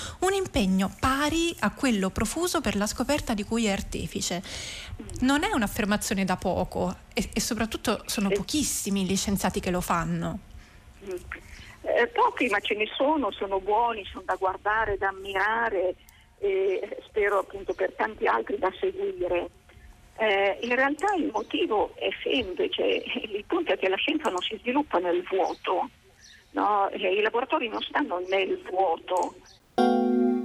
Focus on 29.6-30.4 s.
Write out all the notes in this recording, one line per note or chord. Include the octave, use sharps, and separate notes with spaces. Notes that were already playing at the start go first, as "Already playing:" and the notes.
A3 B3 F#4 F5 G5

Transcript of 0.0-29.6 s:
un impegno pari a quello profuso per la scoperta di cui è artefice. Non è un'affermazione da poco e, e soprattutto sono pochissimi gli scienziati che lo fanno. Eh, pochi, ma ce ne sono, sono buoni, sono da guardare, da ammirare e spero appunto per tanti altri da seguire. Eh, in realtà il motivo è semplice, il punto è che la scienza non si sviluppa nel vuoto, no? eh, i laboratori non stanno nel vuoto,